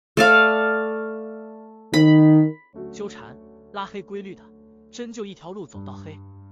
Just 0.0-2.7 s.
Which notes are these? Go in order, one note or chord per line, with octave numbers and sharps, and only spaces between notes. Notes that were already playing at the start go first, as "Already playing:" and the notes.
A3 D5 F5
D#3 B5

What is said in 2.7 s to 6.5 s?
纠缠、拉黑规律的，真就一条路走到黑。